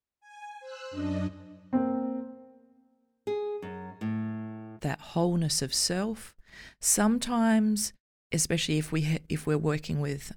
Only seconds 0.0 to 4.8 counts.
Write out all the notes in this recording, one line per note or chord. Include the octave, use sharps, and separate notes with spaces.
G#5
C5 E6 F#6
F#2 D4 D#5
A#3 C4
G#4
F#2
A2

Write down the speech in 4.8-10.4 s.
that wholeness of self. Sometimes especially if we ha- if we're working with